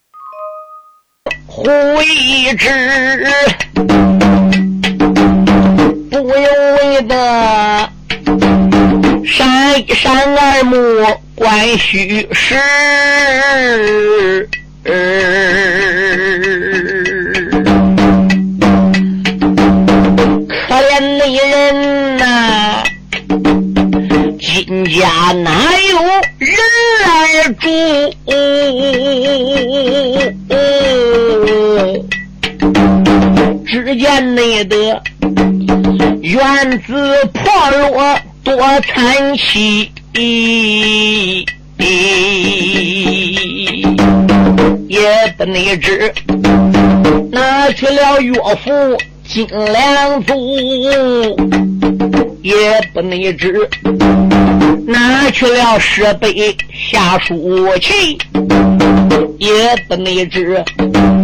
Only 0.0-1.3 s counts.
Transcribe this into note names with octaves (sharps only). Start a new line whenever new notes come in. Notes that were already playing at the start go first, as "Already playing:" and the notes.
D#6
C#6
C6
D#5
D#6